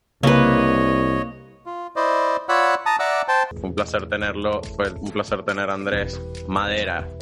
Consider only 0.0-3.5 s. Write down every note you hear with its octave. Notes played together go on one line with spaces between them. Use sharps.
C2 C#3 A#3 B4 C#5 D#5
F4
E4 C5 D5 D#5
F4 C#5 D5 F#5 B5 E6
A5 A#5 D#6
D5 E5 F#5 A#5 D6 E6
C5 G5 A5